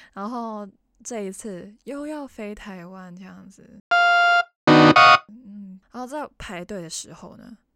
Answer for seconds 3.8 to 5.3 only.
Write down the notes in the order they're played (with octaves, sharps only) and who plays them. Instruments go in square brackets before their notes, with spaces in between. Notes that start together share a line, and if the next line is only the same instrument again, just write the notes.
[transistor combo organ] F5
D#3 B3 D4 D#4 F#4
D#5 F5 F#5 C#6 D#6